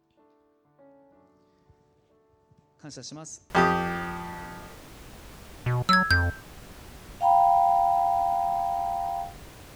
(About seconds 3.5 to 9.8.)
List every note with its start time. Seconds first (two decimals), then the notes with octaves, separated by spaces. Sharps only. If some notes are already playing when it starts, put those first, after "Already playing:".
3.55 F2 G4 D#6
5.66 B2
5.89 F#3 E6 G#6
6.11 F2 G6
7.21 F5 G5 A#5 B5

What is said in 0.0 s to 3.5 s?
感謝します。